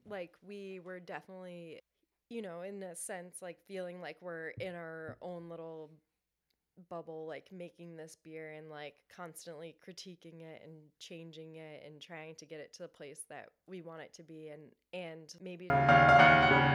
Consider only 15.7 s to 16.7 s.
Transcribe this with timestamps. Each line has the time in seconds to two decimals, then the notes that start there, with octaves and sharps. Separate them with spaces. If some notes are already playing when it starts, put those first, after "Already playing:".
Already playing: D#2 C#3 F5
15.89 D#2 F5
16.09 F5
16.19 D#2 F#5
16.42 F#5
16.51 C#3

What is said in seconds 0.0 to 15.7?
like we were definitely you know in a sense like feeling like we're in our own little bubble like making this beer and like constantly critiquing it and changing it and trying to get it to the place that we want it to be and and maybe